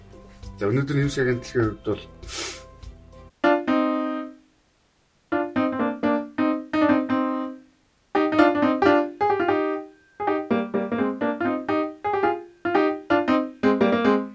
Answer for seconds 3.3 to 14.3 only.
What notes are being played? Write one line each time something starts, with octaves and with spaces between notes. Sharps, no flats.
D4 F4
C4 D#4
D4 F4
C4 D#4
C4
A#3 D4
A#3 D4
C4 D#4
D#4
D4
C4 D#4
C4 D#4
D#4 G4
D#4
D4 F4
D4
C4 D#4
G4
D4 F4
G#4
G4
F4
D#4 G4
G#4
D#4 G4
G3 A#3
G3 A#3
A#3
G#3 C4
A#3 D4
F4
C4 D#4
D#4 G4
G#4
G4
F4 G#4
F4
D#4 G4
D4 F4
C4 D#4
G#3 C4
G3 A#3
A#3
G#3 C4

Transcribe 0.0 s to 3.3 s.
За өнөөдөр News Agent-ийн хувьд бол